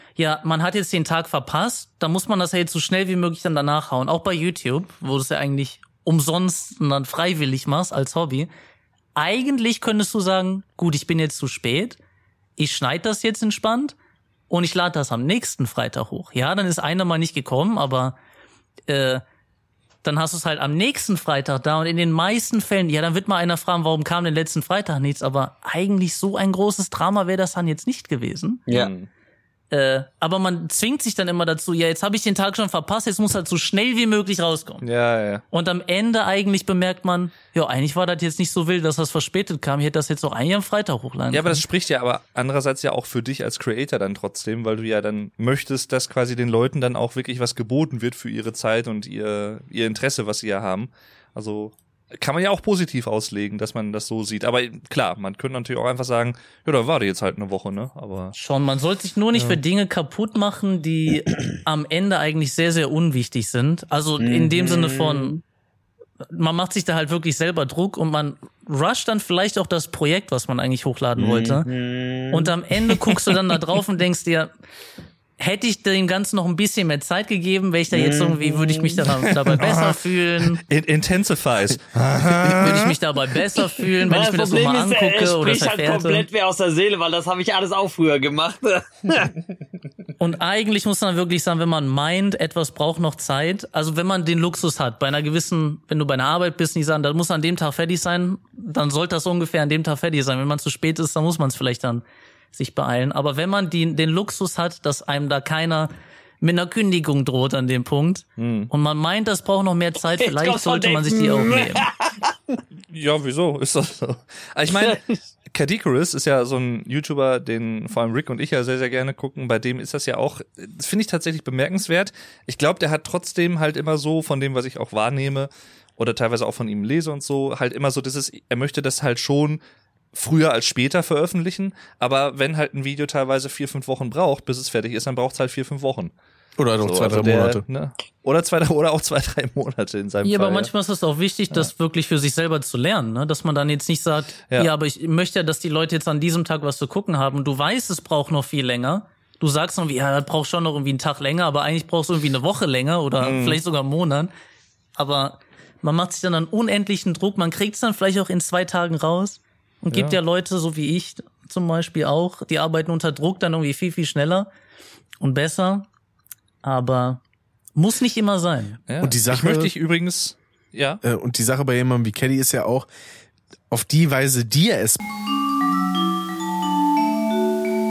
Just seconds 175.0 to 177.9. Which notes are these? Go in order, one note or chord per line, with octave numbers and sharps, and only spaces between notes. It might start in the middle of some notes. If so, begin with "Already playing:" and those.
Already playing: G#3
C#6
C#4 D6
D6
F#3
E6
E4 D6
F#3
A5
D4 A5
A3 E5
F#4
A3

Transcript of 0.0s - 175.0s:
ja, man hat jetzt den Tag verpasst, dann muss man das ja jetzt so schnell wie möglich dann danach hauen. Auch bei YouTube, wo du es ja eigentlich umsonst und dann freiwillig machst als Hobby. Eigentlich könntest du sagen, gut, ich bin jetzt zu spät, ich schneide das jetzt entspannt und ich lade das am nächsten Freitag hoch. Ja, dann ist einer mal nicht gekommen, aber äh, dann hast du es halt am nächsten Freitag da und in den meisten Fällen, ja, dann wird mal einer fragen, warum kam denn letzten Freitag nichts, aber eigentlich so ein großes Drama wäre das dann jetzt nicht gewesen. Ja. Hm. Äh, aber man zwingt sich dann immer dazu, ja, jetzt habe ich den Tag schon verpasst, jetzt muss halt so schnell wie möglich rauskommen. Ja, ja. Und am Ende eigentlich bemerkt man, ja, eigentlich war das jetzt nicht so wild, dass das verspätet kam. Ich hätte das jetzt auch eigentlich am Freitag hochladen Ja, aber das können. spricht ja aber andererseits ja auch für dich als Creator dann trotzdem, weil du ja dann möchtest, dass quasi den Leuten dann auch wirklich was geboten wird für ihre Zeit und ihr, ihr Interesse, was sie ja haben. Also kann man ja auch positiv auslegen, dass man das so sieht. Aber klar, man könnte natürlich auch einfach sagen, ja, da warte jetzt halt eine Woche, ne? Aber Schon, man sollte sich nur nicht für Dinge kaputt machen, die am Ende eigentlich sehr, sehr unwichtig sind. Also in dem Sinne von, man macht sich da halt wirklich selber Druck und man rusht dann vielleicht auch das Projekt, was man eigentlich hochladen wollte. Und am Ende guckst du dann da drauf und denkst dir, hätte ich dem Ganzen noch ein bisschen mehr Zeit gegeben, wäre ich da jetzt irgendwie, würde ich mich daran, dabei besser fühlen, it intensifies. würde ich mich dabei besser fühlen, wenn ich mir das Problem nochmal ist, er- angucke er oder spricht halt komplett wer aus der Seele, weil das habe ich alles auch früher gemacht. Und eigentlich muss man wirklich sagen, wenn man meint, etwas braucht noch Zeit, also wenn man den Luxus hat, bei einer gewissen, wenn du bei einer Arbeit bist, nicht sagen, das muss an dem Tag fertig sein, dann sollte das ungefähr an dem Tag fertig sein. Wenn man zu spät ist, dann muss man es vielleicht dann sich beeilen. Aber wenn man die, den Luxus hat, dass einem da keiner mit einer Kündigung droht an dem Punkt und man meint, das braucht noch mehr Zeit, vielleicht sollte man sich die auch nehmen. Ja, wieso? Ist das so? Aber Ich meine, Kadikarus ist ja so ein YouTuber, den vor allem Rick und ich ja sehr, sehr gerne gucken. Bei dem ist das ja auch, das finde ich tatsächlich bemerkenswert. Ich glaube, der hat trotzdem halt immer so, von dem, was ich auch wahrnehme, oder teilweise auch von ihm lese und so, halt immer so dieses, er möchte das halt schon früher als später veröffentlichen, aber wenn halt ein Video teilweise vier, fünf Wochen braucht, bis es fertig ist, dann braucht es halt vier, fünf Wochen. Oder noch So, zwei, also drei der, Monate. Ne? Oder zwei, oder auch zwei, drei Monate in seinem Ja, Fall. aber manchmal ist es auch wichtig, das wirklich für sich selber zu lernen, ne? dass man dann jetzt nicht sagt, ja. Ja. aber ich möchte ja, dass die Leute jetzt an diesem Tag was zu gucken haben und du weißt, es braucht noch viel länger. Du sagst noch, ja, das braucht schon noch irgendwie einen Tag länger, aber eigentlich brauchst du irgendwie eine Woche länger oder vielleicht sogar einen Monat. Aber man macht sich dann einen unendlichen Druck, man kriegt es dann vielleicht auch in zwei Tagen raus und gibt ja. Leute, so wie ich zum Beispiel auch, die arbeiten unter Druck dann irgendwie viel, viel schneller und besser. Aber muss nicht immer sein. Ja. Und die Sache- Ich möchte ich übrigens, ja. Äh, Und die Sache bei jemandem wie Caddy ist ja auch, auf die Weise, die er es